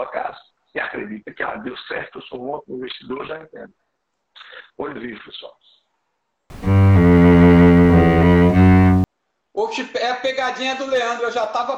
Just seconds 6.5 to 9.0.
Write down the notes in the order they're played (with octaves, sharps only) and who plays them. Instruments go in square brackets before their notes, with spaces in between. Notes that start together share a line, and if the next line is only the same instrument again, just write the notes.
[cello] G2
F2
E2
F2
F#2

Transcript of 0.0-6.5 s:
acaso e acredita que ah, deu certo, eu sou um outro investidor, já entendo. Olho vivo, pessoal.